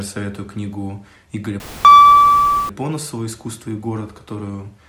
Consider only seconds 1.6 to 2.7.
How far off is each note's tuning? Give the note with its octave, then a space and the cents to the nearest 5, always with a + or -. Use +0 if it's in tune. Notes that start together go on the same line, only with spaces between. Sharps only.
D6 -25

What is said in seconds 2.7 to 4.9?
Поносова «Искусство и город», которую